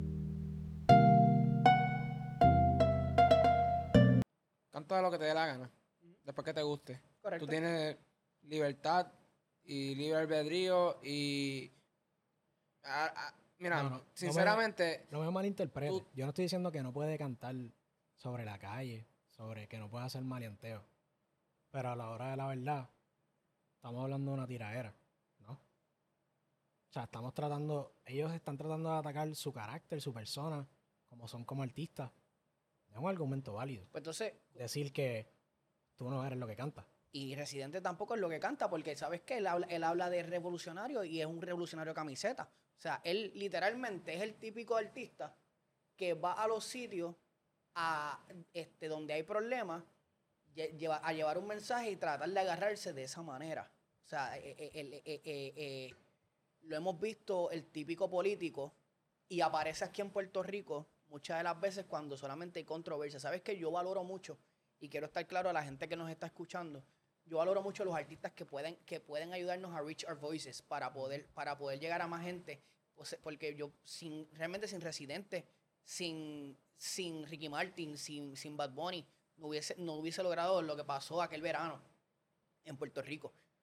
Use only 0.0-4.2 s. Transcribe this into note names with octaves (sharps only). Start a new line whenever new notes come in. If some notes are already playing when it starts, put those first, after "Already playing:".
Already playing: D#2 D#3 G3
C3 D#3 G3 A#3 F5
F#5
E2 C3 E3 G3 F5
E5
F5
E5
F5
B2 F#3 A3 C4 D5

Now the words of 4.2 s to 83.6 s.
Canta lo que te dé la gana. Después que te guste. Correcto. Tú tienes libertad y libre albedrío y... Ah, ah, mira, No, no, no me- sinceramente, No me. Tú- Yo no estoy diciendo que no puede cantar sobre la calle, sobre que no puede hacer maleanteo. Pero a la hora de la verdad, estamos hablando de una tiradera, ¿no? O sea, estamos tratando, ellos están tratando de atacar su carácter, su persona, como son como artistas. Es un argumento válido. Pues entonces, Decir que tú no eres lo que cantas. Y Residente tampoco es lo que canta, porque sabes que él habla, él habla de revolucionario y es un revolucionario camiseta. O sea, él literalmente es el típico artista que va a los sitios a este donde hay problemas lle- lleva- a llevar un mensaje y tratar de agarrarse de esa manera. O sea, eh, eh, eh, lo hemos visto el típico político y aparece aquí en Puerto Rico muchas de las veces cuando solamente hay controversia. Sabes que yo valoro mucho y quiero estar claro a la gente que nos está escuchando. Yo valoro mucho los artistas que pueden, que pueden ayudarnos a reach our voices para poder, para poder llegar a más gente. Pues, porque yo, sin, realmente sin Residente, sin, sin Ricky Martin, sin, sin Bad Bunny, no hubiese, no hubiese logrado lo que pasó aquel verano en Puerto Rico.